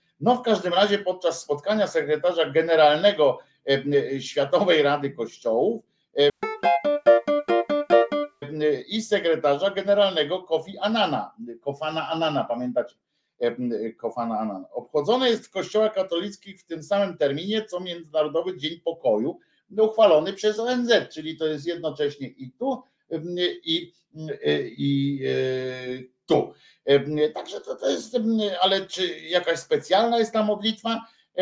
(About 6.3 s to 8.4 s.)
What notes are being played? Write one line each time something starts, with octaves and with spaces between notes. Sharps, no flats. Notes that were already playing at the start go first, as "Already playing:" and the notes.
A4
C5 F5 G#5
D4
F4 A#4 D5
D4
F4 A#4 D5
D4
F4 A#4 D5
D4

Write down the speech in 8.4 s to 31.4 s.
i sekretarza generalnego Kofi Anana, Kofana Anana, pamiętacie? Kofana Anana. Obchodzone jest w kościołach katolickich w tym samym terminie, co Międzynarodowy Dzień Pokoju, uchwalony przez ONZ, czyli to jest jednocześnie i tu, i, i tu. Także to, to jest, ale czy jakaś specjalna jest ta modlitwa?